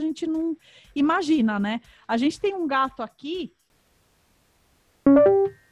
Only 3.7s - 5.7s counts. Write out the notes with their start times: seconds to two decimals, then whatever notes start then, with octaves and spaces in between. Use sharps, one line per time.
5.06 C#4
5.16 D5
5.26 G4